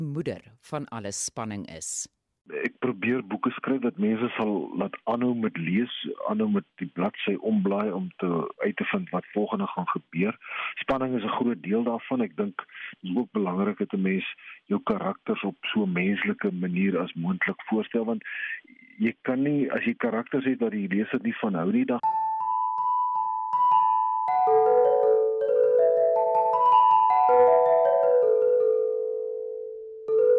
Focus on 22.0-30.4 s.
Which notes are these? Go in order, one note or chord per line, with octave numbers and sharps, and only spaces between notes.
A5
B5
B5
A5
B5
A5
F#5
A4
B4
C#5
A4
C#5
B4
A4
B4
E5
E5
A5
A5
B5
B5
A5
A5
F#5
B4
E5
E5
C#5
B4
A4
B4
A4
A4
B4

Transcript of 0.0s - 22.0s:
moeder van alle spanning is ek probeer boeke skryf wat mense sal laat aanhou met lees, aanhou met die bladsy omblaai om te uit te vind wat volgende gaan gebeur. Spanning is 'n groot deel daarvan. Ek dink dit is ook belangrik dat 'n mens jou karakters op so menslike manier as moontlik voorstel want jy kan nie as jy karakters het wat die leser nie van hou nie, dan